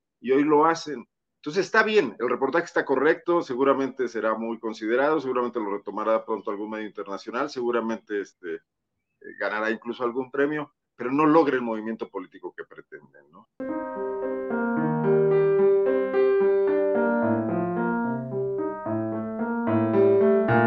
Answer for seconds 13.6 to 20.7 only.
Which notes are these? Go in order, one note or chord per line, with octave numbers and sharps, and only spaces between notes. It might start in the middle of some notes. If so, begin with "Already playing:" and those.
Already playing: C4
D#4
G3
C4
A#3
D#3
G3
G4
G3
C4
G4
G3
D4
A#3
A2
F3
A#3
C3
G3
D#4
A2
A3
A#3
A2
G3
A3
A#2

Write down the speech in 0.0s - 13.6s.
y hoy lo hacen? Entonces está bien, el reportaje está correcto, seguramente será muy considerado, seguramente lo retomará pronto algún medio internacional, seguramente este, ganará incluso algún premio, pero no logra el movimiento político que pretenden, ¿no?